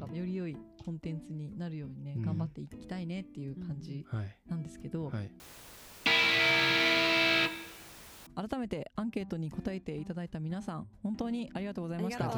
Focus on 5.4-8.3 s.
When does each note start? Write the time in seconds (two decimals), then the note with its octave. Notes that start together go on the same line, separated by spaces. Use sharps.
6.07 E4 A#4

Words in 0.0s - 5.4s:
なんかより良いコンテンツになるようにね、うん。頑張っていきたいねっていう感じはい。なんですけど、はい。